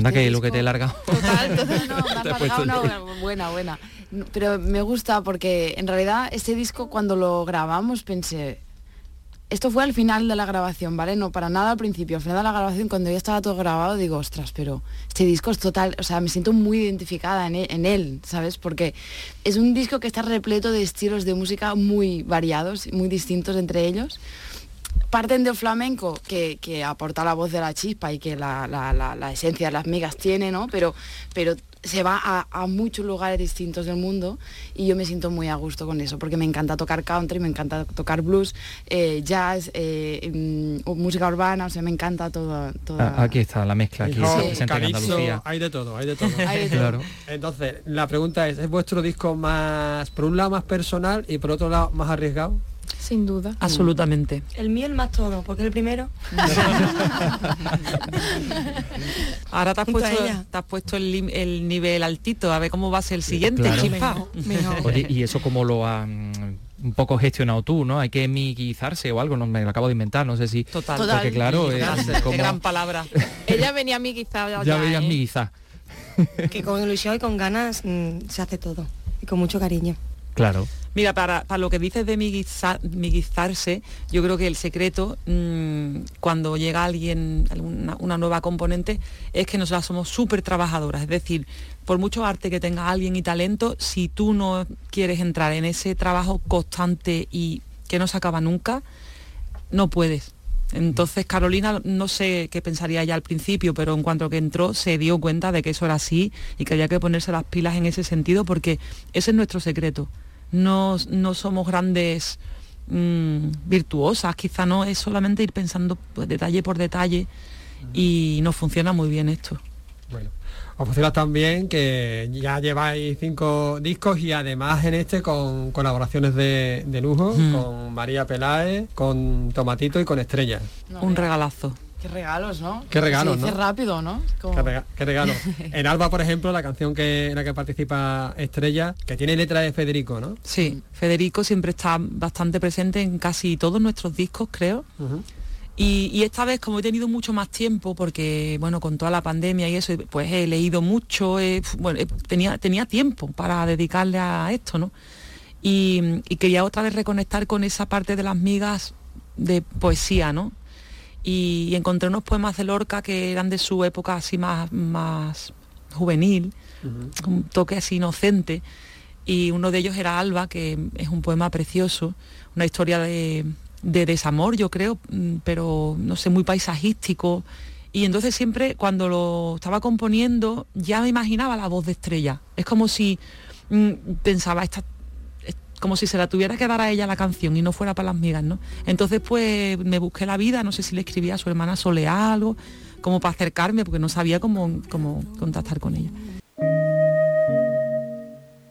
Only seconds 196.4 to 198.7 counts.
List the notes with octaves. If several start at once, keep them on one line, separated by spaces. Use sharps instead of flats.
D#3 C#4 D#5
C#3 A#3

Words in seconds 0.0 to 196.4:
Anda Este que lo que te he largado. Total, total, no, me has largado una buena, buena, Pero me gusta porque en realidad este disco cuando lo grabamos pensé, esto fue al final de la grabación, ¿vale? No para nada al principio, al final de la grabación cuando ya estaba todo grabado digo, ostras, pero este disco es total, o sea, me siento muy identificada en él, en él, ¿sabes? Porque es un disco que está repleto de estilos de música muy variados, muy distintos entre ellos parten del flamenco que, que aporta la voz de la chispa y que la, la- la- la esencia de las migas tiene, ¿no? Pero, pero se va a, a muchos lugares distintos del mundo y yo me siento muy a gusto con eso, porque me encanta tocar country, me encanta tocar blues, eh, jazz, eh, mm, música urbana, o sea, me encanta todo. toda- Ah, aquí está la mezcla, aquí presenta en calipso, Andalucía. hay de todo, hay de todo. Hay de todo. Claro. Entonces, la pregunta es, ¿es vuestro disco más, por un lado más personal y por otro lado más arriesgado? Sin duda. Absolutamente. El mío el más todo, porque el primero. Ahora te has Junto puesto, ella. te has puesto el, nivel altito, a ver cómo va a ser el siguiente, Claro. Oye, y eso como lo mm, un poco gestionado tú, ¿no? Hay que miguizarse o algo, no me lo acabo de inventar, no sé si. Total. Porque Total. claro, eh, como- gran palabra. Ella venía a mí quizá ya, ya veías ¿eh? miguizar. que con ilusión y con ganas mm, se hace todo. Y con mucho cariño. Claro. Mira, para, para lo que dices de miguiza- miguizarse, yo creo que el secreto, mm, cuando llega alguien, alguna, una nueva componente, es que nosotras somos súper trabajadoras. Es decir, por mucho arte que tenga alguien y talento, si tú no quieres entrar en ese trabajo constante y que no se acaba nunca, no puedes. Entonces Carolina, no sé qué pensaría ella al principio, pero en cuanto que entró se dio cuenta de que eso era así y que había que ponerse las pilas en ese sentido porque ese es nuestro secreto. No, no somos grandes mm, virtuosas, quizá no, es solamente ir pensando pues, detalle por detalle y nos funciona muy bien esto. Os funciona también que ya lleváis cinco discos y además en este con colaboraciones de, de lujo, Mm. con María Peláez, con Tomatito y con Estrella. Un regalazo. Qué regalos, ¿no? Qué regalos, Se dice ¿no? rápido, ¿no? Como- Qué, rega- qué regalo. En Alba, por ejemplo, la canción que, en la que participa Estrella, que tiene letra de Federico, ¿no? Sí, Federico siempre está bastante presente en casi todos nuestros discos, creo. Y, y esta vez, como he tenido mucho más tiempo, porque bueno, con toda la pandemia y eso, pues he leído mucho, he- bueno, he- tenía, tenía tiempo para dedicarle a esto, ¿no? Y, y quería otra vez reconectar con esa parte de las migas de poesía, ¿no? Y, y encontré unos poemas de Lorca que eran de su época así más, más juvenil, un toque así inocente y uno de ellos era Alba, que es un poema precioso, una historia de, de desamor, yo creo, mm, pero no sé, muy paisajístico. Y entonces siempre cuando lo estaba componiendo ya me imaginaba la voz de estrella. Es como si mm, pensaba, esta, es como si se la tuviera que dar a ella la canción y no fuera para las migas, ¿no? Entonces pues me busqué la vida, no sé si le escribía a su hermana Soleá algo, como para acercarme, porque no sabía cómo, cómo contactar con ella